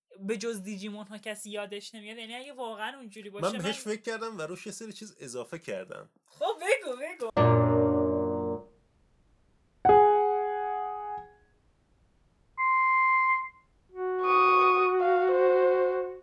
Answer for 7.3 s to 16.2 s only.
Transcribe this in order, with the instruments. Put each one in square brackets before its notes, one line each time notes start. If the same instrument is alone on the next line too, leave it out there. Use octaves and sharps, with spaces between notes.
[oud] F#2 A#2 D4
[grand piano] G#4 F#5
[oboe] C6
[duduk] F#4
[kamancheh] C#6 D#6
F5
C5